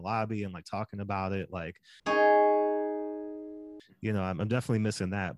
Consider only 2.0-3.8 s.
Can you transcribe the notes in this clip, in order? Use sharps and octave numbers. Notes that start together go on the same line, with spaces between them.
D#4 G#4 C#5